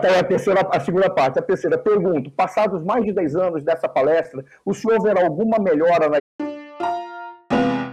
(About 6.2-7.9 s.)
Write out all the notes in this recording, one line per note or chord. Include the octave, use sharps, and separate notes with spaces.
D4
F4 A#5
E2 C3 G#3 F4 B4 F7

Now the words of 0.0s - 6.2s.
tá, é a terceira, a segunda parte. A terceira, pergunto, passados mais de 10 anos dessa palestra, o senhor verá alguma melhora na